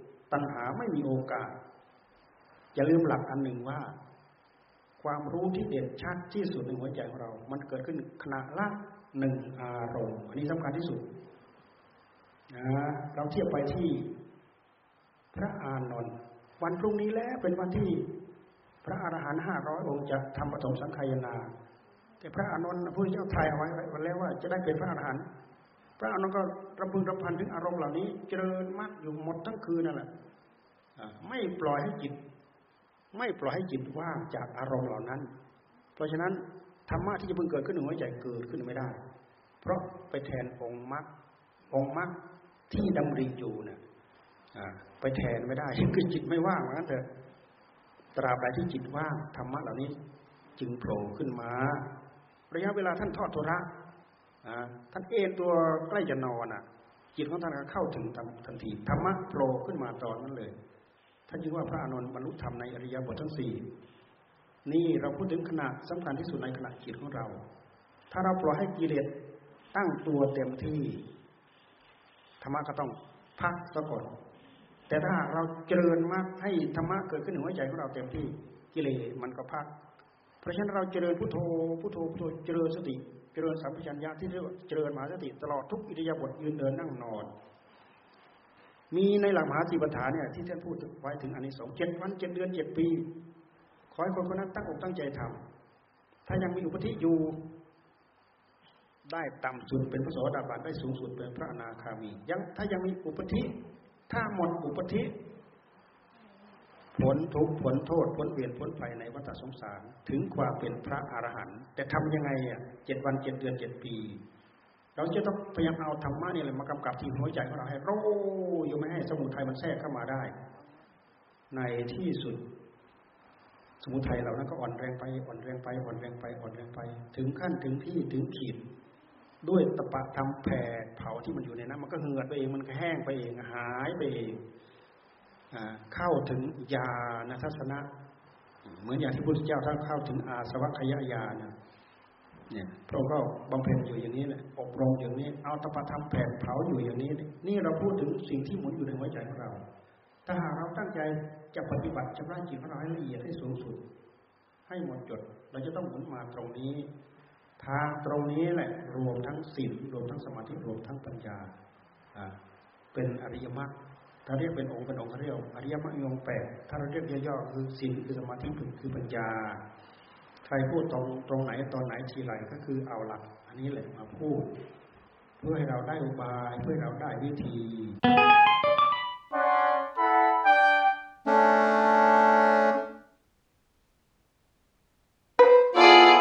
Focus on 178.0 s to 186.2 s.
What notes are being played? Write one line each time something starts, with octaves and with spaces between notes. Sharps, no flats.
B3
G#4
G#5
C6
D5
D6
B5
C#4 D4 D5 F#5 C6
E4 A4 F#5 B5
D4 D5 G5
A3 C#4 D4
B4 C5
B3 E4 F4 G#4 A4 D5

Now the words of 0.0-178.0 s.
ตัณหาไม่มีโอกาสอย่าลืมหลักอันหนึ่งว่าความรู้ที่เด่นชัดที่สุดในหัวใจของเรา มันเกิดขึ้นขณะละหนึ่งอารมณ์อันนี้สำคัญที่สุดนะเราเทียบไปที่พระอานนท์วันพรุ่งนี้แล้วเป็นวันที่พระอรหันต์ห้าร้อยองค์จะทำปฐมสังขายนาแต่พระอานนท์พระเจ้าทายเอาไว้วันแล้วว่าจะได้เป็นพระอรหันต์พระอานนท์ก็รำพึงรำพันถึงอารมณ์เหล่านี้ เจริญมากอยู่หมดทั้งคืนนั่นแหละไม่ปล่อยให้จิตไม่ปล่อยให้จิตว่างจากอารมณ์เหล่านั้นเพราะฉะนั้นธรรมะที่จะเพิ่งเกิดขึ้นในหัวใจเกิดขึ้นไม่ได้เพราะไปแทนองค์มรรคองค์มรรคที่ดำริอยู่เนี่ยไปแทนไม่ได้คือจิตไม่ว่างเหมือนกันเถอะตราบใดที่จิตว่างธรรมะเหล่านี้จึงโผล่ขึ้นมาระยะเวลาท่านทอดทุระท่านเอนตัวใกล้จะนอนอะจิตของท่านก็เข้าถึงทันทีธรรมะโผล่ขึ้นมาตอนนั้นเลยท่านจึงว่าพระอานนท์บรรลุธรรมในอริยบททั้งสี่นี่เราพูดถึงขณะสำคัญที่สุดในขณะจิตของเราถ้าเราปล่อยให้กิเลสตั้งตัวเต็มที่ธรรมะก็ต้องพักซะก่อนแต่ถ้าเราเจริญมากให้ธรรมะเกิดขึ้นในหัวใจของเราเต็มที่กิเลสมันก็พักเพราะฉะนั้นเราเจริญพุทโธพุทโธพุทโธเจริญสติเจริญสัมปชัญญะที่เรียกว่าเจริญมหาสติ ตลอดทุกอิริยาบถยืนเดินนั่งนอนมีในหลักมหาสีปัฏฐานเนี่ยที่ท่านพูดไว้ถึงอันนี้สองเจ็ดวันเจ็ดเดือนเจ็ดปีขอให้คนคนนั้นตั้งอกตั้งใจทำถ้ายังมีอุปธิอยู่ได้ต่ำสุดเป็นพระโสดาบันได้สูงสุดเป็นพระอนาคามียังถ้ายังมีอุปธิถ้าหมดอุปธิผลทุกผลโทษผลเปลี่ยนผลภัยในวัฏสงสาร ถึงความเป็นพระอรหันต์แต่ทำยังไงอะเจ็ดวันเจ็ดเดือนเจ็ดปีเราจะต้องพยายามเอาธรรมะนี่แหละมากำกับที่หัวใจของเราให้โรอยู่ไม่ให้สมุทัยมันแทรกเข้ามาได้ในที่สุดสมุทัยเรานั้นก็อ่อนแรงไปอ่อนแรงไปอ่อนแรงไปอ่อนแรงไปถึงขั้นถึงที่ถึงขีดด้วยตะปะทำแผ่เผาที่มันอยู่ในนั้นมันก็เหือดไปเองมันก็แห้งไปเองหายไปเองเข้าถึงญาณทัศนะเหมือนอย่างที่พระพุทธเจ้าท่านเข้าถึงอาสวัคยายานะเนี่ยพระองค์ก็บำเพ็ญอยู่อย่างนี้แหละอบรมอย่างนี้ เอาตปะธรรมแผดเผาอยู่อย่างนี้นี่เราพูดถึงสิ่งที่หมุนอยู่ในหัวใจของเราถ้าหากเราตั้งใจจะปฏิบัติชำระจิตของเราให้ละเอียดให้สูงสุดให้หมดจดเราจะต้องหมุนมาตรงนี้ทางตรงนี้แหละ รวมทั้งศีลรวมทั้งสมาธิรวมทั้งปัญญาเป็นอริยมรรคถ้าเรียกเป็นองค์เป็นองค์เรียกอริยมรรคองค์แปดถ้าเราเรียกย่อๆคือศีลคือสมาธิคือปัญญาใครพูดตรงตรงไหนตอนไหนทีไรก็คือเอาหลัก อันนี้แหละมาพูดเพื่อให้เราได้อุบายเพื่อเราได้วิธี